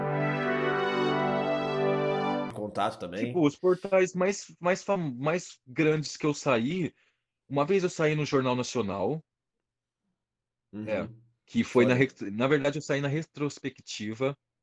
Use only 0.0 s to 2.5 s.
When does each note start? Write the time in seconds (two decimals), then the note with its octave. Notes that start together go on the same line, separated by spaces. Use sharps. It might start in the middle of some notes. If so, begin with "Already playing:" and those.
Already playing: D3 G3 B3
0.10 E5
0.42 F#4 F#5
0.73 F#4 F#5
1.06 E5
1.70 D5